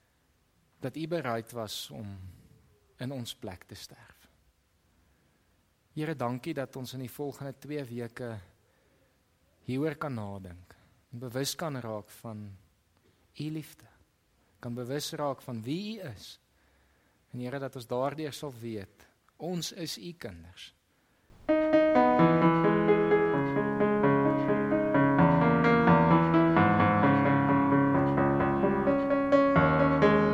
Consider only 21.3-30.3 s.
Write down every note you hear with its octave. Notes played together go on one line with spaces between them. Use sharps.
D#4
D#4
B3
E3
E3
G#3
G#4
G#4
C#3
G#3
G#3
C#3
D#4
G#3
D#4
C#3
E2
A#3
A#3
E2
E3
E4
G#2
G#2
C#3
C#3
C#3
C#3
C#2
C#2
C#2
G3
C#4
C#4
C#4
D#2
C#4
G#3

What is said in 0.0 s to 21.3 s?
Dat U bereid was om in ons plek te sterf. Here, dankie dat ons in die volgende 2 weke hieroor kan nadink en bewus kan raak van u liefde. Kan bewus raak van wie u is. En Here, dat ons daardeur sal weet, ons is u kinders.